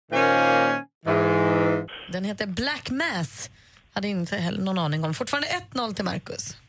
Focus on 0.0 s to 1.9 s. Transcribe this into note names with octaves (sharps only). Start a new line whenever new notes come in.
A#2 D#3 A#3 C#4 C5 G#5
G#2 E3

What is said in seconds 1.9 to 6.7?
Den heter Black Mass. Hade inte heller någon aning om. Fortfarande 1-0 till Marcus.